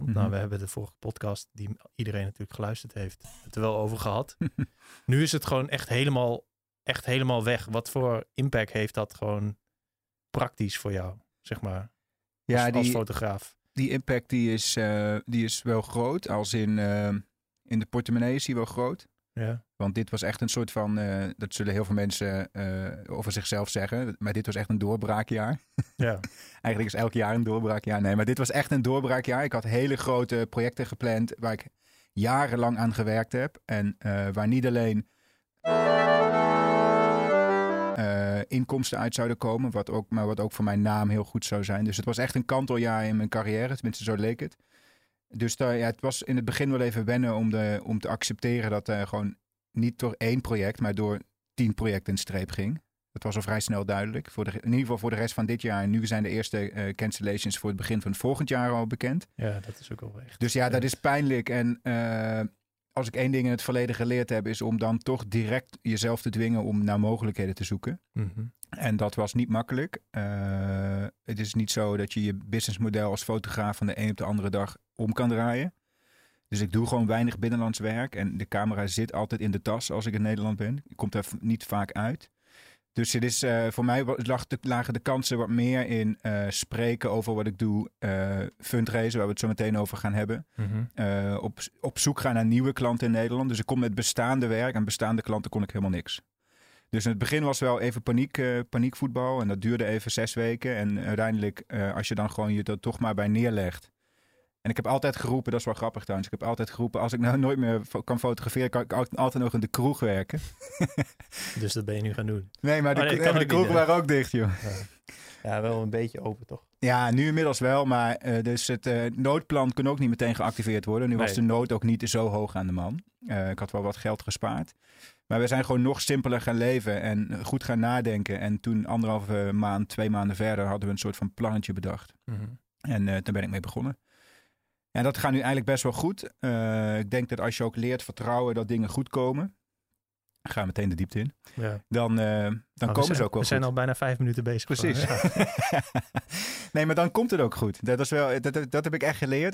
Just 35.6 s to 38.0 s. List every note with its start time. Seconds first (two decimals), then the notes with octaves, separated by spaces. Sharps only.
35.65 E2 E3 A3 E5
35.86 D5
35.97 E5
36.06 D5
36.20 A4
36.32 A4
37.28 G2 G3 D4
37.48 G4
37.68 E4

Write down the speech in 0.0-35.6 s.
Mm -hmm. Nou, we hebben de vorige podcast, die iedereen natuurlijk geluisterd heeft, het er wel over gehad. nu is het gewoon echt helemaal, echt helemaal weg. Wat voor impact heeft dat gewoon praktisch voor jou, zeg maar, ja, als, die, als fotograaf? Die impact die is, die is wel groot. Als in, in de portemonnee is die wel groot. Ja. Want dit was echt een soort van, uh, dat zullen heel veel mensen uh, over zichzelf zeggen, maar dit was echt een doorbraakjaar. Ja. Eigenlijk is elk jaar een doorbraakjaar. Nee, maar dit was echt een doorbraakjaar. Ik had hele grote projecten gepland waar ik jarenlang aan gewerkt heb. En uh, waar niet alleen